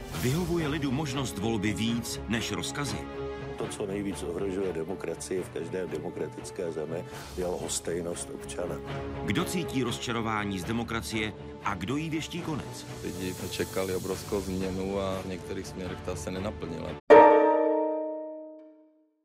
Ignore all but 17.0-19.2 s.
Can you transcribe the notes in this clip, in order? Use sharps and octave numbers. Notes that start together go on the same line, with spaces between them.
D#4 A4 A#4 D5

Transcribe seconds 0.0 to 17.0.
Vyhovuje lidu možnost volby víc než rozkazy. To, co nejvíc ohrožuje demokracii v každé demokratické zemi, je lhostejnost občana. Kdo cítí rozčarování z demokracie a kdo jí věští konec? Lidi čekali obrovskou změnu a v některých směrech ta se nenaplnila.